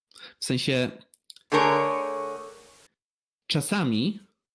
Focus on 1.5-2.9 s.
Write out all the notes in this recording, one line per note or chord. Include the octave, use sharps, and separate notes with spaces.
D3 A3 G#4 A#4 C#5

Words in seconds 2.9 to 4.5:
czasami